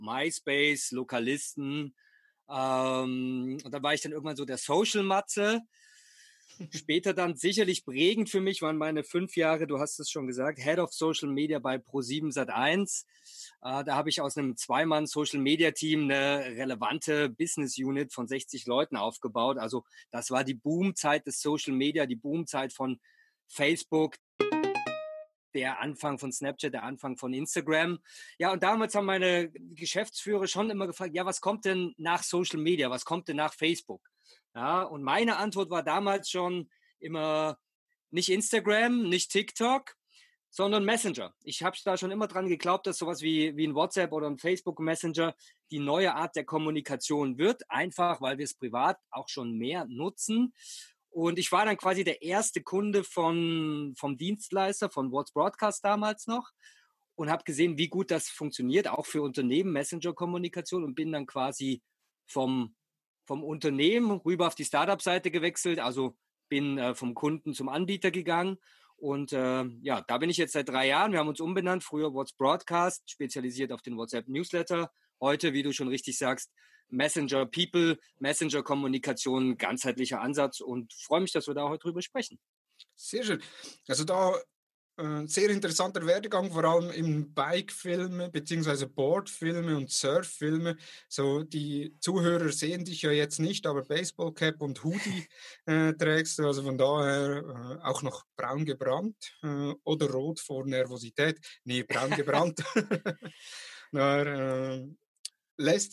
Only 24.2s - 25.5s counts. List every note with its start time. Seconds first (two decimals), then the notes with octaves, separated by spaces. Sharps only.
24.41 G#4
24.52 D#4
24.63 G4
24.75 G#5
24.86 D#5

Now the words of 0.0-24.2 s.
MySpace, Lokalisten, ähm, und da war ich dann irgendwann so der Social-Matze. Später dann sicherlich prägend für mich waren meine fünf Jahre, du hast es schon gesagt, Head of Social Media bei Pro7 Sat1. Äh, da habe ich aus einem Zweimann Social Media Team eine relevante Business Unit von 60 Leuten aufgebaut. Also das war die Boomzeit des Social Media, die Boomzeit von Facebook,